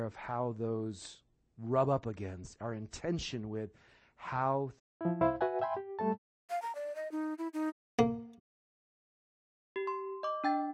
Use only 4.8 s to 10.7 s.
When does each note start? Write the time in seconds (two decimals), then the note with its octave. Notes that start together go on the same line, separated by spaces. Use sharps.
5.01 F3 E4
5.21 C2 E4 C5 F5
5.41 F#4 B4 E5 F#5 G#5
5.62 E5 G5 G#5 B5 C6
5.77 G4
5.99 G3 A3 A4 A5
6.50 F5
6.62 A#5
6.75 D5
6.96 D#5
7.12 D#4
7.38 E4
7.54 D#4
7.99 A#3
9.76 G4
9.87 C6
10.23 D#5 D6
10.44 D4 G5 A6